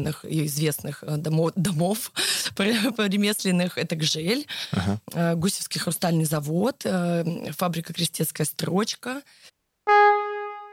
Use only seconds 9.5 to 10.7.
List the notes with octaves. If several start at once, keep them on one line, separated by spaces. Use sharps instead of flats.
G#4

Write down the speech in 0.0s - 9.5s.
и известных э, домо- домов ремесленных. Это Гжель, Ага. э, Гусевский хрустальный завод, э, фабрика Крестецкая строчка,